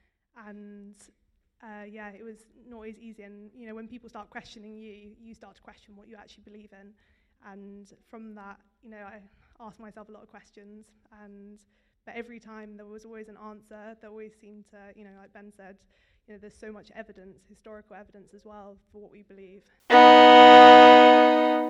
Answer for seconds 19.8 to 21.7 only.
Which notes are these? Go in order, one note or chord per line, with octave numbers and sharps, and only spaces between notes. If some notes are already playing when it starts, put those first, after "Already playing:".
B3 D#4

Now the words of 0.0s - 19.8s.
and uh, yeah, it was not always easy. And, you know, when people start questioning you, you start to question what you actually believe in. And from that, you know, I asked myself a lot of questions and but every time there was always an answer. There always seemed to, you know, like Ben said, you know, there's so much evidence, historical evidence as well, for what we believe.